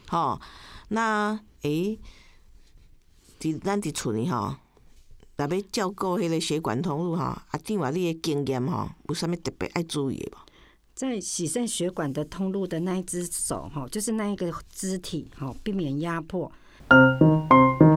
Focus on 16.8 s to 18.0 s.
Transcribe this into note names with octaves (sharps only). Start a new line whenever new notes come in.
C3 F6
D#3
C3 C6
D#3